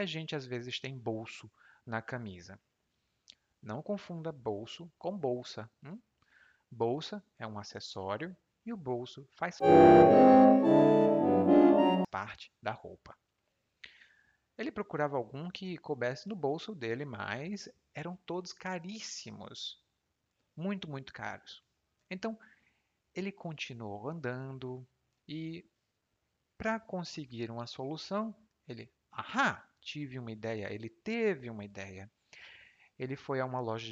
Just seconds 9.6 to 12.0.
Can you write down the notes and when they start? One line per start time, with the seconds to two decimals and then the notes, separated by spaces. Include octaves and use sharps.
9.61 G2 A#2 E3 G#4 C#5 G5
10.08 G#3 C4 C#5
10.63 D3 G#3 E4 A5
11.19 G2 F#3 B3
11.46 G#3 C#4 D4 F4
11.77 F#3 A#5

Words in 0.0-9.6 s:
a gente às vezes tem bolso na camisa. Não confunda bolso com bolsa. Hum? Bolsa é um acessório e o bolso faz